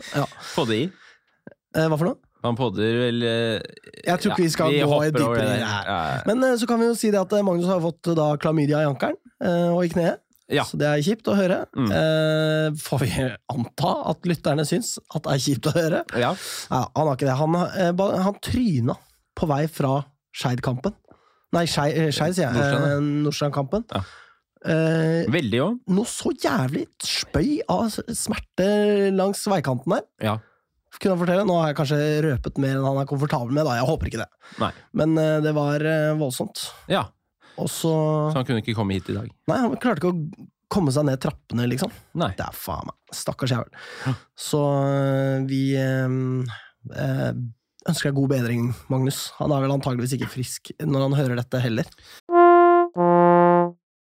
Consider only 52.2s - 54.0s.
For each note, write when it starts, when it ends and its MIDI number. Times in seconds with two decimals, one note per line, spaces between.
52.32 52.82 65
52.97 53.66 53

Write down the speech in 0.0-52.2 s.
Ja. Podde i. Eh, hva for noe? Man podder vel eh, Jeg tror ikke vi skal gå hopper dypere i det her. Ja, ja. Men eh, så kan vi jo si det at eh, Magnus har fått da klamydia i ankelen og i kneet. Ja. Så det er kjipt å høre. Mm. Eh, får vi anta at lytterne syns at det er kjipt å høre? ja. Ja, han har ikke det. Han, eh, han tryna på vei fra Skeid-kampen. Nei, Skei- Skeid, sier jeg. Nordstrand. Nordstrand-kampen. Ja. Eh, Veldig òg. noe så jævlig spøy av smerte langs veikanten der. Ja. Kunne han fortelle. Nå har jeg kanskje røpet mer enn han er komfortabel med. da, Jeg håper ikke det. Nei. Men eh, det var eh, voldsomt. ja. Og så Så han kunne ikke komme hit i dag. Nei, han klarte ikke å komme seg ned trappene, liksom. Nei. Det er faen meg Stakkars jævel. Så eh, vi eh, eh, ønsker deg god bedring, Magnus. Han er vel antageligvis ikke frisk når han hører dette heller.